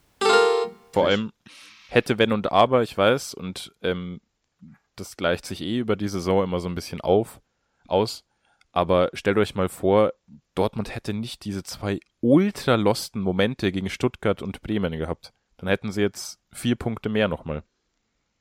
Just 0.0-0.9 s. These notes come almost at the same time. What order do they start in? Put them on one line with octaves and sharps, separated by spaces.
G4 A4 F4 A#4